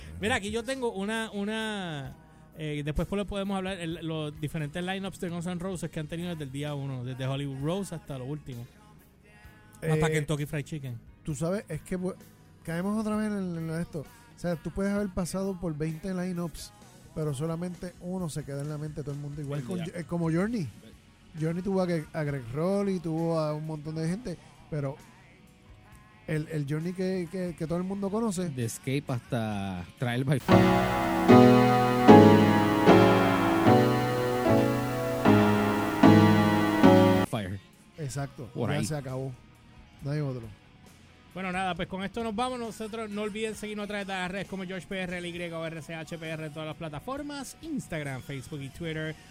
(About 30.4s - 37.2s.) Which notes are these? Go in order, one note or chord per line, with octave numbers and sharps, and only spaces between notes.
B1 A2 F#3
B2 G#3 B3 F#4
G#2 E3 A3 C#4 G#4
A1 A2 F#3 C#4 G#4
B2 A3 D4 F#4
B2 A3 C#4 E4
A1 G#2 G#3
G#2 E3 A3
G#2 F#3 C#4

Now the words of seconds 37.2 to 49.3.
Fire. Exacto, Por ya ahí. se acabó. No hay otro. Bueno, nada, pues con esto nos vamos. Nosotros no olviden seguirnos a través de las redes como GeorgePR, o RCHPR en todas las plataformas: Instagram, Facebook y Twitter.